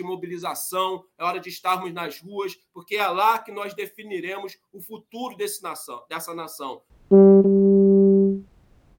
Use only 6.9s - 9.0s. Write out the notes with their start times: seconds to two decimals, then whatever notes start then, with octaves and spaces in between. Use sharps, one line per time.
7.11 G3
7.44 G3